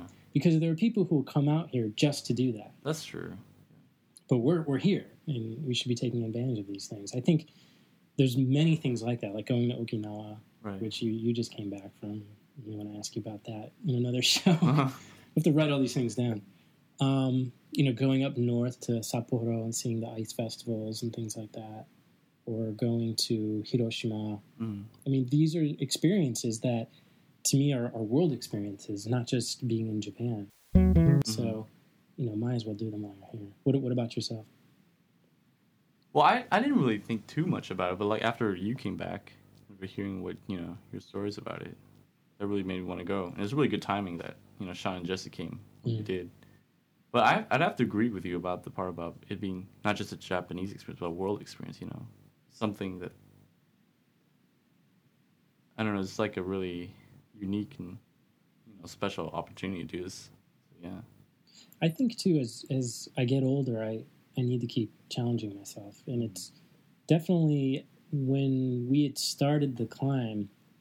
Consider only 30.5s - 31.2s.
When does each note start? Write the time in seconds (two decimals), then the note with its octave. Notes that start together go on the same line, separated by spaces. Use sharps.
30.75 D#2 F#3
30.96 E3
31.06 C#3